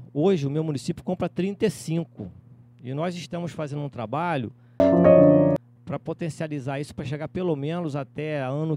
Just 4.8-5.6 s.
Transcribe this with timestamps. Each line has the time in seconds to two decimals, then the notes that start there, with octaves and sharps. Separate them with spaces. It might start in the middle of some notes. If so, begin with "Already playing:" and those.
Already playing: F#2 D5 E5
4.92 F3
5.04 C#5 D#5
5.17 D3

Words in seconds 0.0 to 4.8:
hoje o meu município compra 35%. E nós estamos fazendo um trabalho